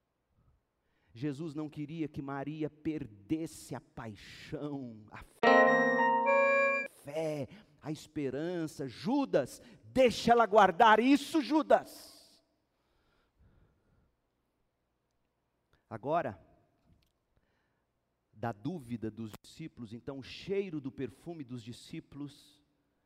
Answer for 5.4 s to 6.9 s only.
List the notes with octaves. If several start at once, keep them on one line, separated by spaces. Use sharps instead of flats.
A#3 C4 A4 D#5 A#6
E2 A#6
A#5
C#5 D7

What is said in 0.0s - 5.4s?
Jesus não queria que Maria perdesse a paixão, a